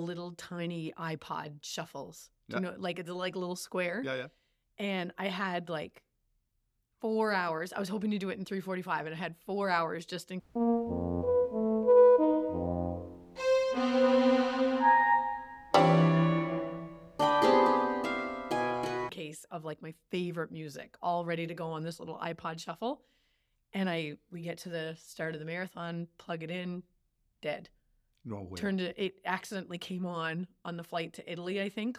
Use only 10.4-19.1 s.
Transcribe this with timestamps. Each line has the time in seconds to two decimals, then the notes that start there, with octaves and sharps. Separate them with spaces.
10.56 A#3
10.88 F2
11.23 B4
11.52 A3
11.84 B4
12.19 D#4
12.51 F2
13.38 C5
13.74 B3 C4
14.80 G#5 A#5
15.74 E3 G3 C4 D4 F4 C#5 D5
17.19 D4 D#5 G5 B5
17.42 B3 C4 G4 G#4
17.66 G4
18.04 E5 F5
18.51 B2 G#5
18.83 F#4 B4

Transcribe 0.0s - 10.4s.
little tiny iPod shuffles. Do you know, like it's like a little square. yeah yeah and I had like four hours. I was hoping to do it in 345 and I had four hours just in